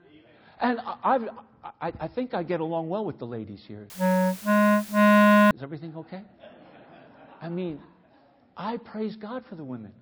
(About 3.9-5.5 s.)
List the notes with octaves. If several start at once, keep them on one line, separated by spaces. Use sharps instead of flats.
F#3
G#3
G#3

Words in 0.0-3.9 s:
And I've, I, I think I get along well with the ladies here.